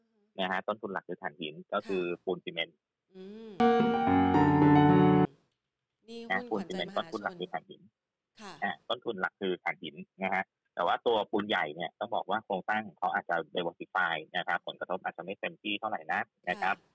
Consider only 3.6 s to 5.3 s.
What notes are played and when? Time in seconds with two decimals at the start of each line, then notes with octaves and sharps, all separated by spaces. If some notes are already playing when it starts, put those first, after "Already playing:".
Already playing: A#3 F#5
3.80 A#3
3.94 G5
4.07 F#2
4.34 D3 A#5
4.62 D3
4.75 F#5
4.89 F#3